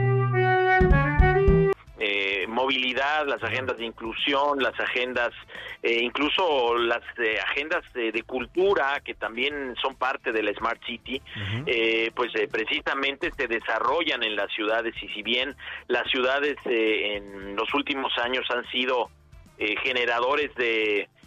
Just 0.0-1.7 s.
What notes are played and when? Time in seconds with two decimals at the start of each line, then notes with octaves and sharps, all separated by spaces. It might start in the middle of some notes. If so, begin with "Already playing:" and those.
Already playing: B2 G4
0.33 F#4
0.81 E3
0.90 D3 C#4
1.05 D4
1.19 D3 F#4
1.33 G4
1.48 E3